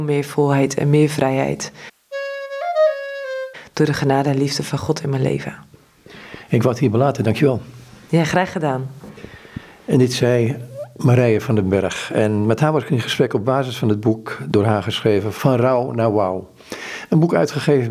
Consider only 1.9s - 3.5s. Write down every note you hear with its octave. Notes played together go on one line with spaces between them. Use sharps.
C#5
C#5
F5
D#5
C#5
C5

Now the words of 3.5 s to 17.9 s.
door de genade en liefde van God in mijn leven. Ik het hier belaten, dankjewel. Ja, graag gedaan. En dit zei Marije van den Berg. En met haar was ik in gesprek op basis van het boek door haar geschreven Van Rouw naar Wauw. Een boek uitgegeven